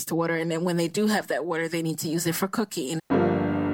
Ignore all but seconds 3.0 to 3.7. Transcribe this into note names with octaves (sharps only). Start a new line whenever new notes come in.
G1 G2 D3 F3 A#3